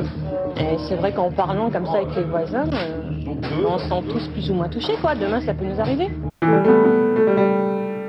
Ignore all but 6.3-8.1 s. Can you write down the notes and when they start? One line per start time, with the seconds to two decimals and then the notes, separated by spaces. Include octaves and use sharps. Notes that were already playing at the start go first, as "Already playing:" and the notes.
6.42 E3
6.48 A3
6.53 G3
6.64 A3
6.68 B3
6.84 B3
7.16 A3
7.27 G3
7.37 G3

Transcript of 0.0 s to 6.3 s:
Et c'est vrai qu'en parlant comme ça avec les voisins, on se sent tous plus ou moins touchés, quoi. Demain, ça peut nous arriver.